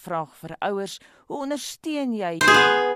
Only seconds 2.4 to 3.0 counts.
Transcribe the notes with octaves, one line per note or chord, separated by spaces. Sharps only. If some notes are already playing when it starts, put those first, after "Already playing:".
C5
G#4
B3